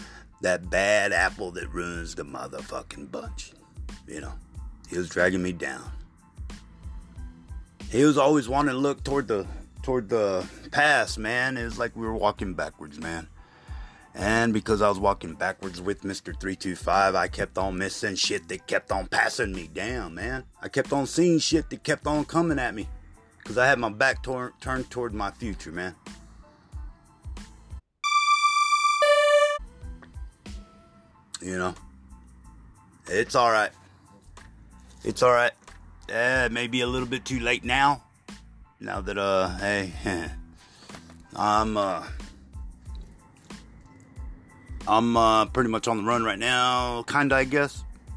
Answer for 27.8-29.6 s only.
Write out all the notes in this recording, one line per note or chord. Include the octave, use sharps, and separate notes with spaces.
D6
D5